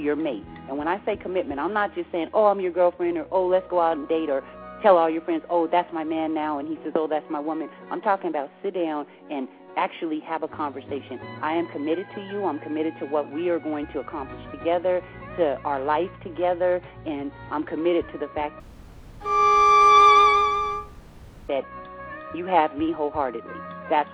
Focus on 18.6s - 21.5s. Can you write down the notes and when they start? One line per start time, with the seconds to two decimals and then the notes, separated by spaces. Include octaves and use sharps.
19.27 G#4 D6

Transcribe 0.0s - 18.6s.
your mate. And when I say commitment, I'm not just saying, "Oh, I'm your girlfriend," or "Oh, let's go out and date," or tell all your friends, "Oh, that's my man now," and he says, "Oh, that's my woman." I'm talking about sit down and actually have a conversation. I am committed to you. I'm committed to what we are going to accomplish together, to our life together, and I'm committed to the fact